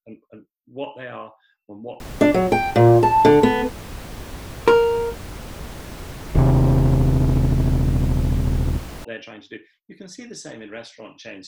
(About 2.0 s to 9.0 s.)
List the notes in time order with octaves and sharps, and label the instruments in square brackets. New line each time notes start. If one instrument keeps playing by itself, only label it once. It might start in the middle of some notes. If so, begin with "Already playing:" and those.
[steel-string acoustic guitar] D4
F#3
G5
A#2
A5
D3
B3
[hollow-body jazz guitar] A#4
[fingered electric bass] D#1 C3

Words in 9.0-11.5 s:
they're trying to do. You can see the same in restaurant chains.